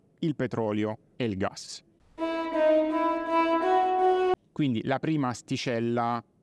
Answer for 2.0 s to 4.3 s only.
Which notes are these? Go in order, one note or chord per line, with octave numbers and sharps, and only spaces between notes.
E4
D#4
E4
E4
F#4
F#4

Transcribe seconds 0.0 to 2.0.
il petrolio e il gas.